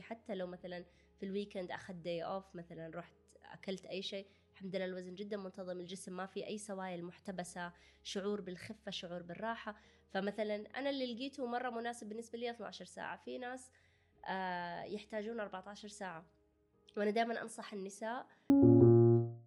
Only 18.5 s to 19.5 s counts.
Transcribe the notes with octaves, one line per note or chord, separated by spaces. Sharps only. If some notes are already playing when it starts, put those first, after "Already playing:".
Already playing: C#4
A#2
A#2